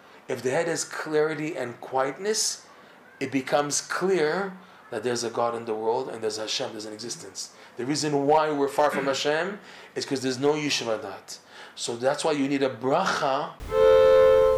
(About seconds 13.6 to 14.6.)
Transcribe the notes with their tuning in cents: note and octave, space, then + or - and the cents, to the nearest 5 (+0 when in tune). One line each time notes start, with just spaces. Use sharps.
A4 +0 C5 +0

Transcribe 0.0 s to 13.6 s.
If the head has clarity and quietness, it becomes clear that there's a God in the world and there's Hashem, there's an existence. The reason why we're far from Hashem is because there's no Yishuv Adat. So that's why you need a bracha